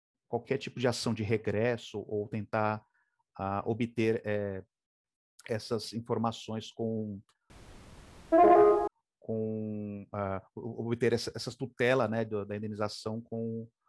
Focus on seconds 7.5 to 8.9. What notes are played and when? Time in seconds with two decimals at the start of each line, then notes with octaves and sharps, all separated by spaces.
8.32 E4
8.38 F4
8.43 G#3
8.49 F4
8.55 G#4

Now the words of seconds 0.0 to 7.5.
qualquer tipo de ação de regresso ou tentar uh, obter é, essas informações com,